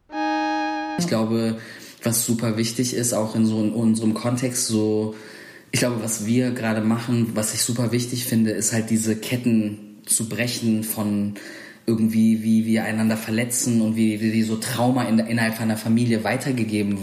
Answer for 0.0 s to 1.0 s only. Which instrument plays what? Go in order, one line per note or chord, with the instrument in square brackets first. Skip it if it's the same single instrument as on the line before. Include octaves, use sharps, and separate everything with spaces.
[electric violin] D#4 G#5